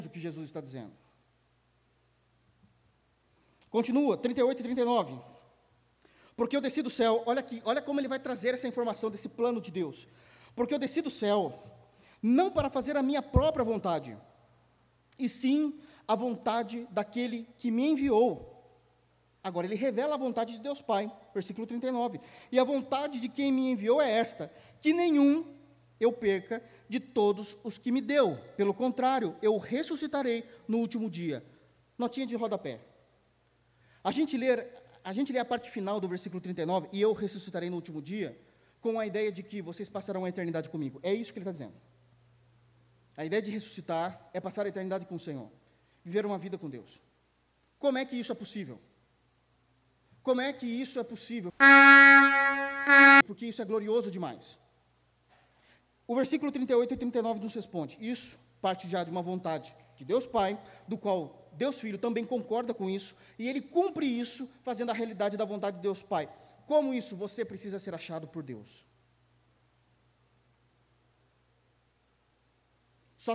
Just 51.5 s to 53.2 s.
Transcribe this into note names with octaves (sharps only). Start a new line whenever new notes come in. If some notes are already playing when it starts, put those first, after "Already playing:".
C#4
C#4